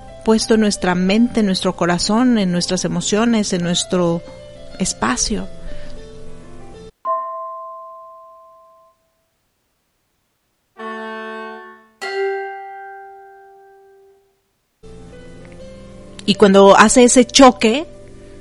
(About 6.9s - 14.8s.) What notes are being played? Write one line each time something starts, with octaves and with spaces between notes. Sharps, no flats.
E5 C6
A3 F#4
G4 F5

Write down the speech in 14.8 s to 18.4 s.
Y cuando hace ese choque